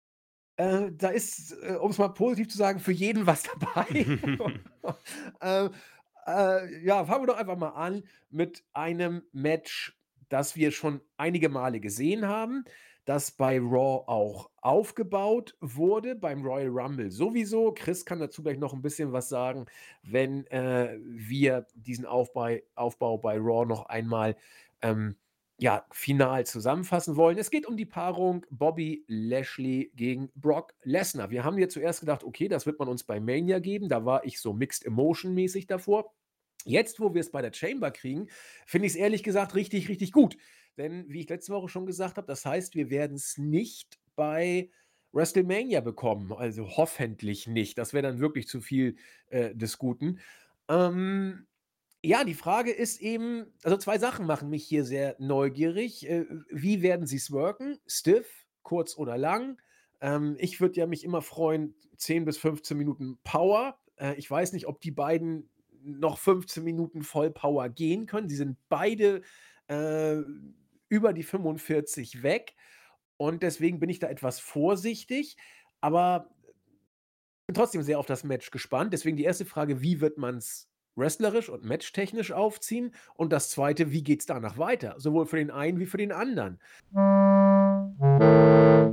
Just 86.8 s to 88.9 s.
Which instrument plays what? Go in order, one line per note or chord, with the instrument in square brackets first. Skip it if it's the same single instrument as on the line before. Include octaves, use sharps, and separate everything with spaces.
[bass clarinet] G3
C#3
[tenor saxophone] A2 [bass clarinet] D#3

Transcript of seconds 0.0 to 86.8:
äh, da ist, äh, um es mal positiv zu sagen, für jeden was dabei. äh, äh, ja, fangen wir doch einfach mal an mit einem Match, das wir schon einige Male gesehen haben, das bei Raw auch aufgebaut wurde, beim Royal Rumble sowieso. Chris kann dazu gleich noch ein bisschen was sagen, wenn äh, wir diesen Aufbau, Aufbau bei Raw noch einmal ähm, ja, final zusammenfassen wollen. Es geht um die Paarung Bobby Lashley gegen Brock Lesnar. Wir haben ja zuerst gedacht, okay, das wird man uns bei Mania geben. Da war ich so Mixed Emotion mäßig davor. Jetzt, wo wir es bei der Chamber kriegen, finde ich es ehrlich gesagt richtig, richtig gut. Denn, wie ich letzte Woche schon gesagt habe, das heißt, wir werden es nicht bei WrestleMania bekommen. Also hoffentlich nicht. Das wäre dann wirklich zu viel äh, des Guten. Ähm, ja, die Frage ist eben also zwei Sachen machen mich hier sehr neugierig. Äh, wie werden sie es worken? Stiff, kurz oder lang? Ähm, ich würde ja mich immer freuen, 10 bis 15 Minuten Power. Äh, ich weiß nicht, ob die beiden noch 15 Minuten Vollpower gehen können. Sie sind beide äh, über die 45 weg und deswegen bin ich da etwas vorsichtig, aber bin trotzdem sehr auf das Match gespannt. Deswegen die erste Frage: Wie wird man es wrestlerisch und matchtechnisch aufziehen? Und das Zweite, wie geht es danach weiter? Sowohl für den einen wie für den anderen.